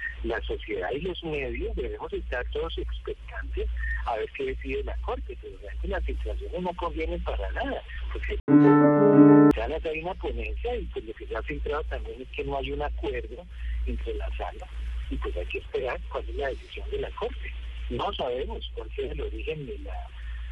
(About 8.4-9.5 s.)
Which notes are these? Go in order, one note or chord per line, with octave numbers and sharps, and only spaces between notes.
D3
A4
D4
G#3
D3
A4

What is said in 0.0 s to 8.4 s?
la sociedad y los medios, debemos estar todos expectantes a ver qué decide la Corte, pero realmente las filtraciones no convienen para nada, porque